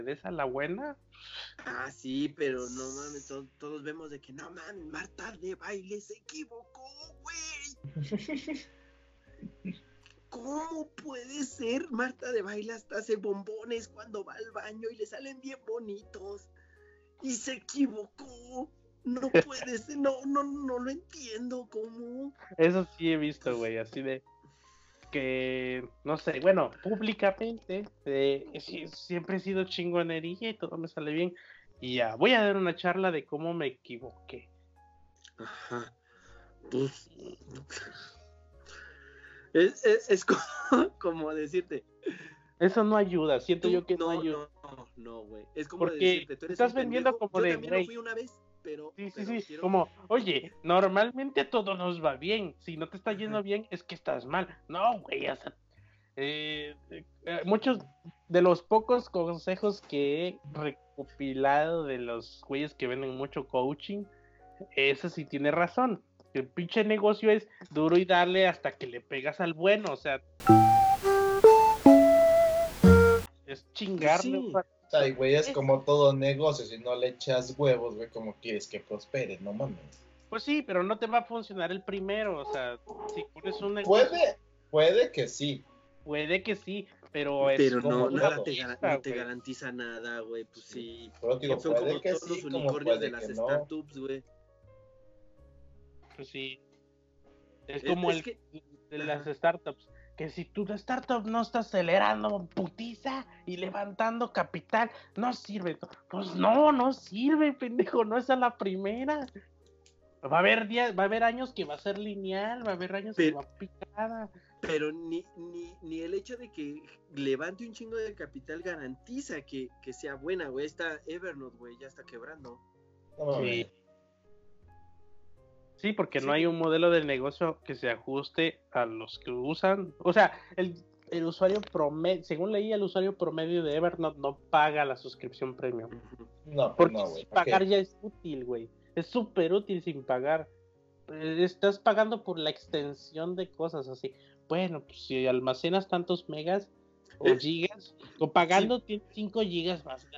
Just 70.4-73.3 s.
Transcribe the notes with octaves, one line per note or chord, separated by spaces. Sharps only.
A2 G5 E6
G4
A4 A5
C#4 E5
F2 F#3 A#4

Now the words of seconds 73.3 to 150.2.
es chingarle. Sí. Ay, güey, es como todo negocio. Si no le echas huevos, güey, como quieres que prospere, no mames. Pues sí, pero no te va a funcionar el primero, o sea, si pones un negocio, Puede, puede que sí. puede que sí, pero es Pero no, como nada te, gar- no te güey. garantiza nada, güey. Pues sí. Pero digo, Son puede como que todos sí, los unicornios de las no. startups, güey. Pues sí. Es Es- como es el que- de las startups. Que si tu startup no está acelerando putiza y levantando capital, no sirve. Pues no, no sirve, pendejo. No es a la primera. Va a haber días, va a haber años que va a ser lineal, va a haber años que Pero- va picada. Pero ni, ni, ni el hecho de que levante un chingo de capital garantiza que, que sea buena, güey. Está Evernote, güey, ya está quebrando. Sí. Sí, porque Sí. no hay un modelo de negocio que se ajuste a los que usan. O sea, el, el usuario promedio, según leí, el usuario promedio de Evernote no paga la suscripción premium. No, Porque no, pagar ya es útil, güey. Es súper útil sin pagar. Eh, Estás pagando por la extensión de cosas así. Bueno, pues si almacenas tantos megas o Eh, gigas, o pagando 5 gigas más.